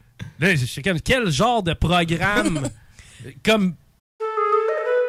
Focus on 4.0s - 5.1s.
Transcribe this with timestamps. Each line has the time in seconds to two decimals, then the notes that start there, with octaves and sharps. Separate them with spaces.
4.20 A4
4.37 G#4
4.53 A4
4.69 D#5
4.78 A4
4.85 B4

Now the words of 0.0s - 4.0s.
là, je sais comme, quel genre de programme, comme